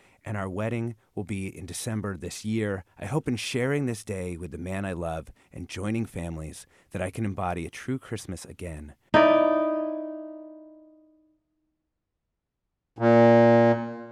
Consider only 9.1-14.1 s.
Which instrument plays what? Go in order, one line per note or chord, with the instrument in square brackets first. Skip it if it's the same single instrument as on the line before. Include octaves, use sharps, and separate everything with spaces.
[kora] D#4 E4 D5
[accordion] A#2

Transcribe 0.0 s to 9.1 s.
and our wedding will be in December this year. I hope in sharing this day with the man I love and joining families that I can embody a true Christmas again